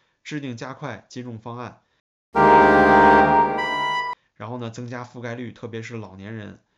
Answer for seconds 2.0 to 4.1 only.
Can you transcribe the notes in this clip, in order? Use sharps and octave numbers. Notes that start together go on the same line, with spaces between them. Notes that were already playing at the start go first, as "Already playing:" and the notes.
D2 D#3 G#3 A#3 G4 A#4
B5